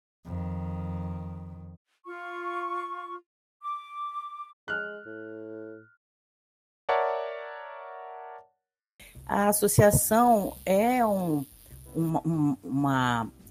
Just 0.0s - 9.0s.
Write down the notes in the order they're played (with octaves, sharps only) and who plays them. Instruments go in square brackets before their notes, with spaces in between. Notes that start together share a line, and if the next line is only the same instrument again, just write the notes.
[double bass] F2 D#3
[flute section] F4 C#6
D6
[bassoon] G#3 [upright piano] F6 F#6
[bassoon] A2
[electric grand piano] A#4 C#5 D5 E5 F#5 A5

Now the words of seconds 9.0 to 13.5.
a associação é um, uma, uma,